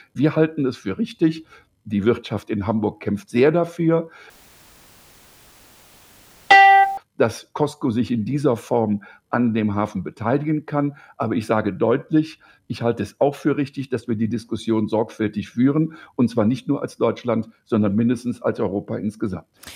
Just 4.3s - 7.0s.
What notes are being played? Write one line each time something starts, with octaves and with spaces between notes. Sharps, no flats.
G4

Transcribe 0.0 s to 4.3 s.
Wir halten es für richtig, die Wirtschaft in Hamburg kämpft sehr dafür,